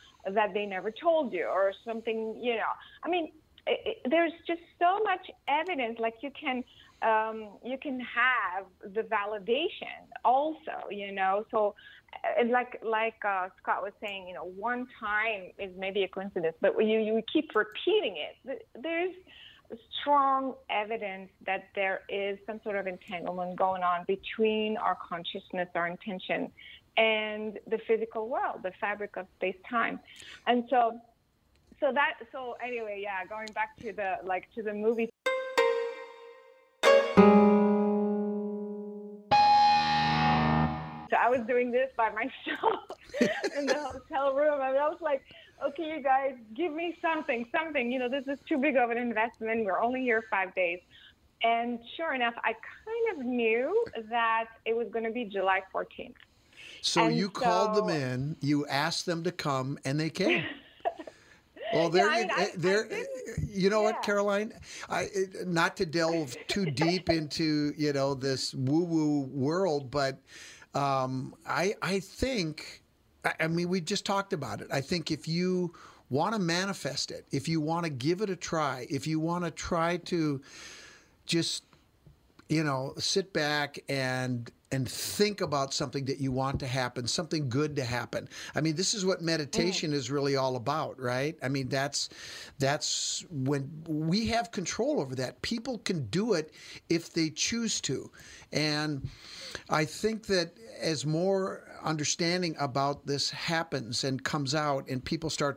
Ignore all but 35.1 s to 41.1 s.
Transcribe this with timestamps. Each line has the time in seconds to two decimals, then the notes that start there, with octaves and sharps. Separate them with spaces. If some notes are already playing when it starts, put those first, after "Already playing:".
35.26 C5
35.57 A#4 C5
36.83 G#3 A#3 G#4 C#5
37.17 G3 G#3
39.32 D#2 G#5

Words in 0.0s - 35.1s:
that they never told you or something, you know. I mean, it, it, there's just so much evidence like you can um, you can have the validation also, you know. So, uh, like like uh, Scott was saying, you know, one time is maybe a coincidence, but you you keep repeating it, there's strong evidence that there is some sort of entanglement going on between our consciousness, our intention, and the physical world, the fabric of space time, and so so that so anyway yeah going back to the like to the movie.